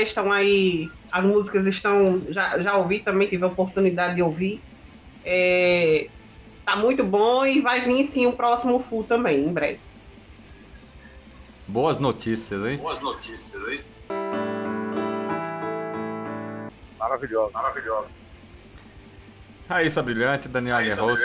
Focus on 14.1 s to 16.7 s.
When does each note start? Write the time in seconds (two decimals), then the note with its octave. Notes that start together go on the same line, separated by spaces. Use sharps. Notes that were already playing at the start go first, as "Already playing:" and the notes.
Already playing: G3 E4
14.32 A2 D4
14.65 A2 D4
14.92 D4
14.96 G3 E4
15.29 E3 E4
15.61 A3 E4
15.94 A2 E4
16.25 A2 D4